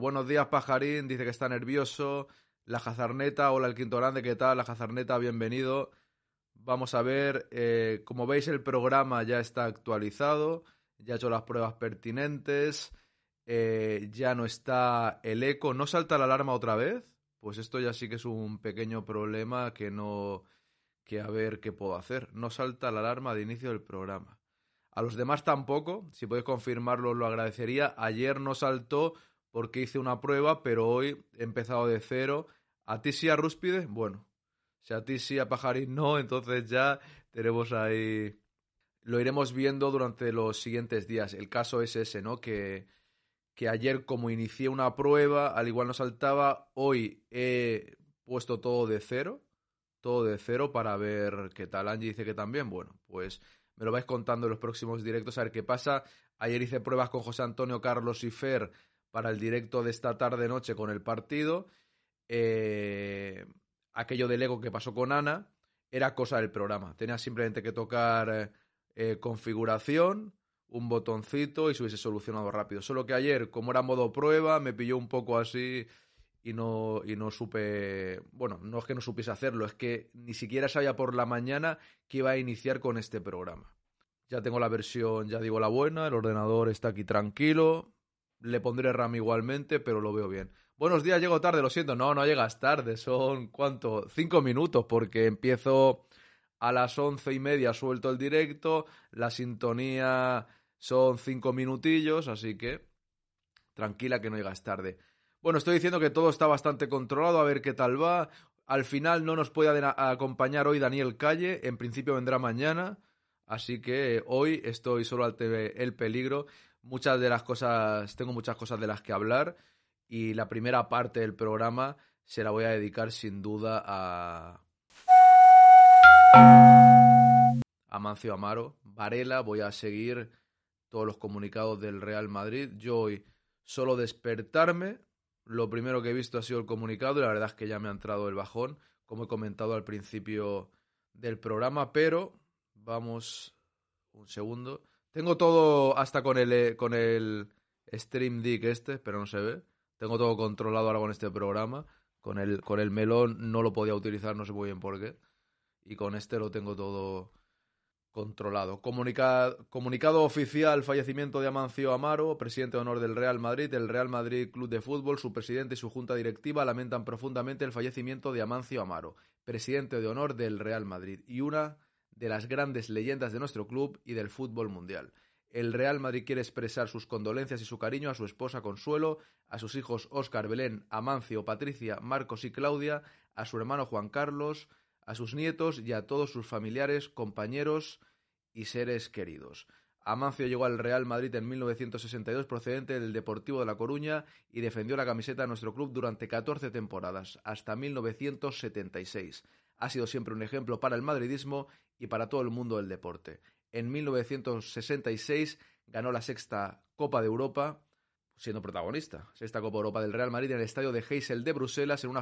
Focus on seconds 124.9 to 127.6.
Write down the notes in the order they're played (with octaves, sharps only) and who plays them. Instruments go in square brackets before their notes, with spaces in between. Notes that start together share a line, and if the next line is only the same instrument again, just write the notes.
[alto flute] F#5
[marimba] F6
C3 A#3